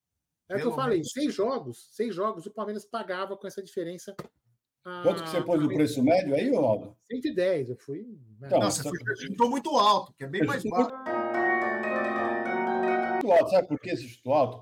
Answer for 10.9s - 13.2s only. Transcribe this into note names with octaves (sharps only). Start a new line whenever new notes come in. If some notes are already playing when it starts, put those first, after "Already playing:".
Already playing: C4
A#2 D#4
A#2 F#4
A3 D5
D#5
C4
D5
D#5
A#2 D5
D#5
F#3 F#5
G5
F#3
D#5 F#5
F#3 F#5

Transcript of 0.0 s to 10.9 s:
É o que eu falei, menos. seis jogos, seis jogos, o Palmeiras pagava com essa diferença. Quanto que você pôs no preço médio aí, Aldo? 110, eu fui. Né? Então, Nossa, você chutou muito alto, que é bem mais baixo.